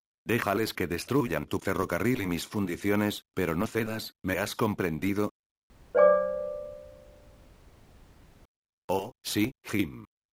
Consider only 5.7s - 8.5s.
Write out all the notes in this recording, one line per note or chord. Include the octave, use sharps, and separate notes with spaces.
B4 C5 D5 G#5 D6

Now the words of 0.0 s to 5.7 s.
Déjales que destruyan tu ferrocarril y mis fundiciones, pero no cedas, ¿me has comprendido?